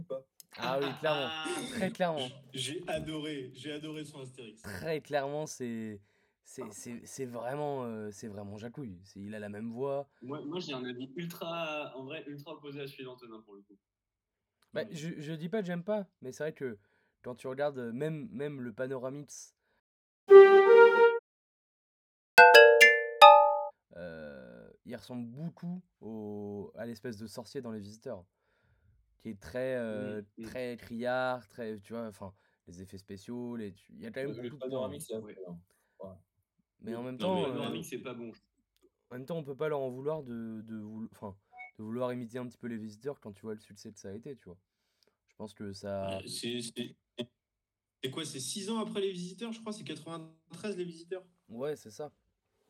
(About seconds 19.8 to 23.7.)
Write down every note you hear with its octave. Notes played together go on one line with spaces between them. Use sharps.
G4
A#4
B4 F5 A5 F#6 G6 E7
A#4 D5 G#6 E7 F#7
A6 C7 D7 F7
D5 G#5 A5 D#6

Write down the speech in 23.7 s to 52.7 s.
euh, il ressemble beaucoup au, à l'espèce de sorcier dans Les Visiteurs, qui est très, euh, Mhm, mhm. très criard, très, tu vois, enfin, les effets spéciaux, les, il y a quand même Le, le beaucoup de points. panoramique, c'est Ouais. hein. Mais en même Non, temps, mais euh, Panoramique, c'est pas bon. En même temps, on peut pas leur en vouloir de, vouloir imiter un petit peu Les Visiteurs quand tu vois le succès que ça a été, tu vois. Je pense que ça... Euh, C'est quoi C'est 6 ans après les visiteurs, je crois C'est 93 les visiteurs Ouais, c'est ça.